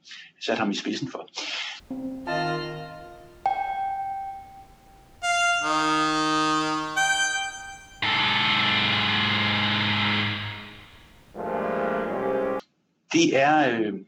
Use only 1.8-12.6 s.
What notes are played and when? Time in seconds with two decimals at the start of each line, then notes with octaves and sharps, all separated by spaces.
1.91 C4
2.27 D#3 F4 D#5 A5 F6
3.46 G5
5.23 F5
5.62 D#3
6.96 G5
8.03 G#2 A4
11.36 G2 A#2 F3 G#3 A3 D4
12.09 C2 G#3 C#4 G4 C5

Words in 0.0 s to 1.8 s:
sat ham i spidsen for.